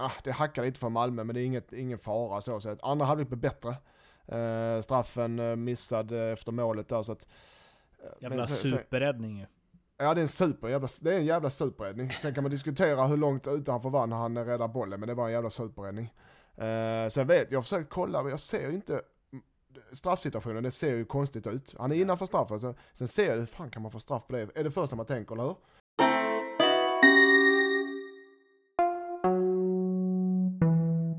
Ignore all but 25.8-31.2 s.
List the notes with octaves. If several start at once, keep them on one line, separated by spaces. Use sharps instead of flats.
A3 C4 E4 A4 E6
E4 F#4 B4 D#5 D#6
C#4 G4 A#6
F4
F#3
E3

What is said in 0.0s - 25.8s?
det hackade lite för Malmö men det är inget, ingen fara så. så att andra halvlek blev bättre. Uh, straffen missad efter målet där så att... Jävla superräddning ju. Ja det är en super, jävla, det är en jävla superräddning. Sen kan man diskutera hur långt ute han får vara när han räddar bollen men det var en jävla superräddning. Uh, sen vet jag, jag har försökt kolla men jag ser inte straffsituationen, det ser ju konstigt ut. Han är innanför straffen, så, sen ser jag hur fan kan man få straff på det? Är det första man tänker, eller hur?